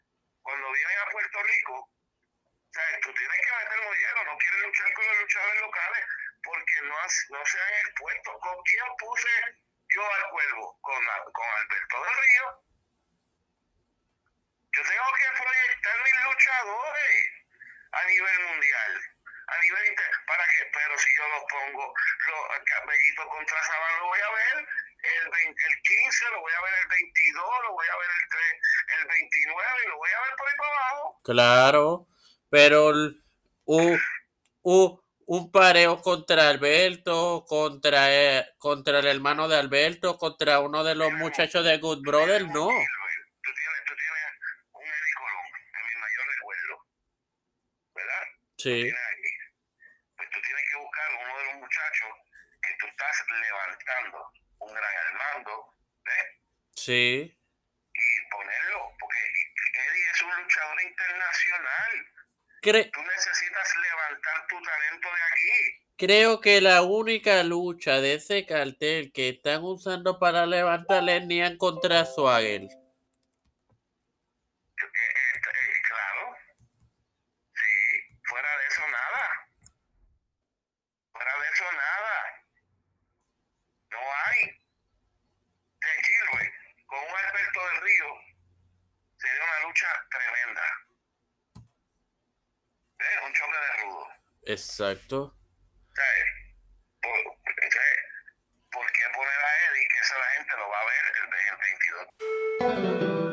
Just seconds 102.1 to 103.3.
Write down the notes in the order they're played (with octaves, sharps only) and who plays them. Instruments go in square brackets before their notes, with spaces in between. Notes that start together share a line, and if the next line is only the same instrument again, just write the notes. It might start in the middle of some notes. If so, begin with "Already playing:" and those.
[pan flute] A4
[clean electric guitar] B3 [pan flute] B4
[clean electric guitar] A3
[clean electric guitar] G3 [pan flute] A4
[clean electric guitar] F#3 A3
[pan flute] B4
[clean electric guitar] E3 G3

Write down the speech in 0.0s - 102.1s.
cuando vienen a Puerto Rico, ¿sabes? tú tienes que meter mollero, no quieres luchar con los luchadores locales porque no, no se han expuesto. ¿Con quién puse yo al cuervo? Con, con Alberto del Río yo tengo que proyectar mis luchadores a nivel mundial, a nivel inter para que, pero si yo los pongo, los Bellito contra Sabán lo voy a ver el, 20, el 15, lo voy a ver el 22, lo voy a ver el 3, el 29 y lo voy a ver por ahí para abajo. Claro, pero un, un, un pareo contra Alberto, contra, eh, contra el hermano de Alberto, contra uno de los muchachos de Good Brother, no. Sí. Pues tú tienes que buscar uno de los muchachos que tú estás levantando, un gran Armando, ¿ves? Sí. Y ponerlo, porque Eddie es un luchador internacional. tú necesitas levantar tu talento de aquí. Creo que la única lucha de ese cartel que están usando para levantarle ni contra Swagger. Exacto. ¿Por, qué poner a Eddie que esa la gente lo va a ver el, 22